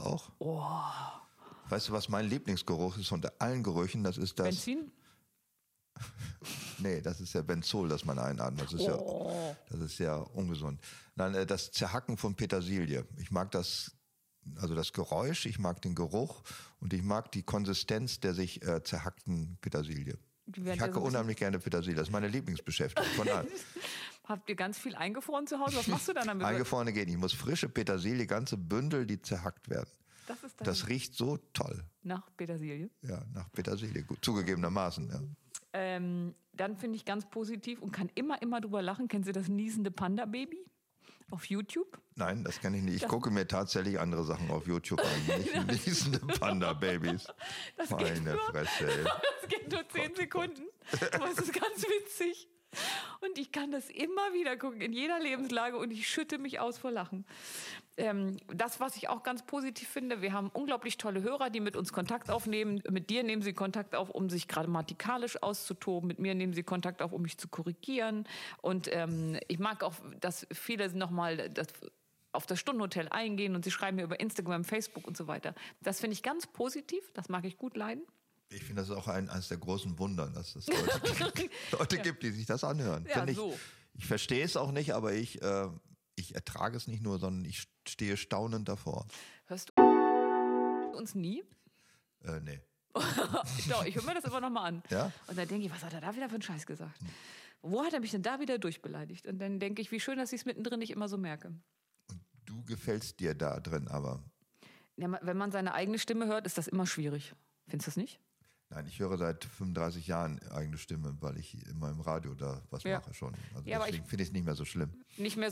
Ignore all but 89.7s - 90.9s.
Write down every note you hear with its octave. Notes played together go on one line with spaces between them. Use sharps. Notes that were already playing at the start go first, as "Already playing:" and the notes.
B3 D#4 F#4 G#4 F#5 A5